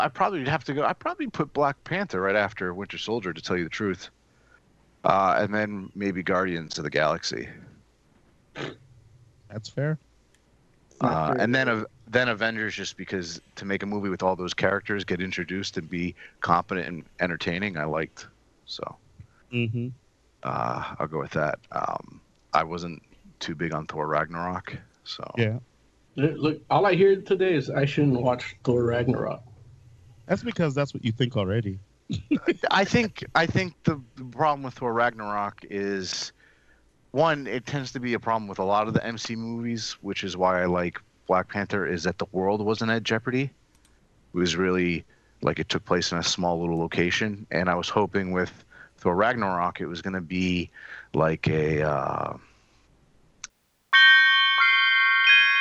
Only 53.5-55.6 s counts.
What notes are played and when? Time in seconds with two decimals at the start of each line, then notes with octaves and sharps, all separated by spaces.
53.93 C#6 G6 A#6 C#7 G7
54.58 C#6 F6 C7
55.24 G#6 D#7 G7